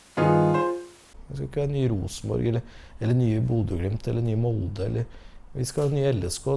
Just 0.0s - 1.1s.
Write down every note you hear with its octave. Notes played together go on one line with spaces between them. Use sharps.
G2 D#3 B3 D#4 F4 G#4
C5